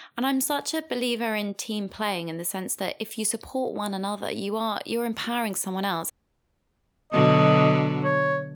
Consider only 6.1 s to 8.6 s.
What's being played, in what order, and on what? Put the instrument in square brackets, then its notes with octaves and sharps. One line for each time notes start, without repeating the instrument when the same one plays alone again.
[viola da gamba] B2 D3 F#3 [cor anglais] D#5
[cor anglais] C#5